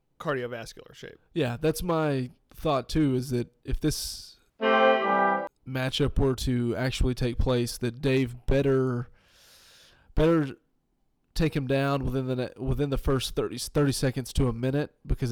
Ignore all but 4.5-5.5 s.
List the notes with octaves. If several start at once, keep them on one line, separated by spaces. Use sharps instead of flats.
A3 C4 G4
E3 G3 C4 G4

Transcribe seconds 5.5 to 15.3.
matchup were to actually take place, that Dave better better take him down within the within the first 30, 30 seconds to a minute, because